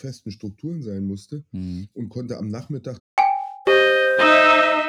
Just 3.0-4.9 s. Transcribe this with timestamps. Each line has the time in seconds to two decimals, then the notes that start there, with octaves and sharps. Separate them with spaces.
3.18 G5 G#5
3.67 G4 C5 D#5
4.19 D#4 D#5 E5 E6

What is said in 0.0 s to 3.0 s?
festen Strukturen sein musste Mhm. und konnte am Nachmittag